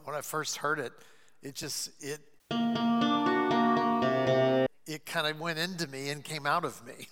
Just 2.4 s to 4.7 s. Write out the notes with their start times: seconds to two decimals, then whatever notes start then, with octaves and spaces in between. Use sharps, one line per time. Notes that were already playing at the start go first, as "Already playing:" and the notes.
2.51 A#3
2.75 A#3
3.01 D4
3.26 F#4
3.51 A#3
3.77 A#3
4.02 C3
4.27 C3